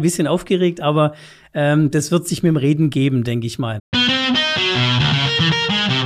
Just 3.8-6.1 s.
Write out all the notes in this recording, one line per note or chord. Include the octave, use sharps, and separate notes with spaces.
B3
C4
D#4
F#3
B2
D2
C#3
A#4
E3
A#4
G#3
C3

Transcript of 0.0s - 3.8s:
Bisschen aufgeregt, aber ähm, das wird sich mit dem Reden geben, denke ich mal.